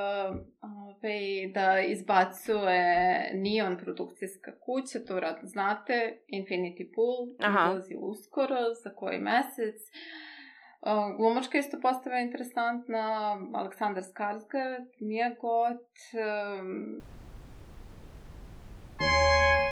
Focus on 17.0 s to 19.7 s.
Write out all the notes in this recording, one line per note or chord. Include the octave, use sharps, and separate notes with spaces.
D#2 C#5 G#5 C6